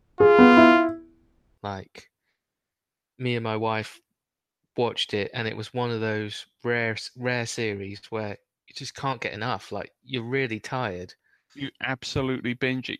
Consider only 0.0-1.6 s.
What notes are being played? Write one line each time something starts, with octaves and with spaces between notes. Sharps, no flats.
F4 G#4
B3
E4